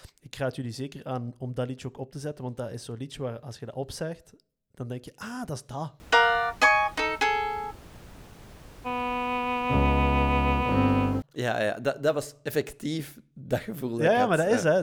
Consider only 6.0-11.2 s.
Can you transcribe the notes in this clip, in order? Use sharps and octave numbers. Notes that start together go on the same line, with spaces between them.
A#4 D5 F5 F#5
D#5 G#5 C#6
D#4 A4
G#4 A4
B3
C#2
G1 C4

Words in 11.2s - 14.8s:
Ja, ja dat, dat was effectief dat gevoel. dat Ja, had, maar dat is, hè.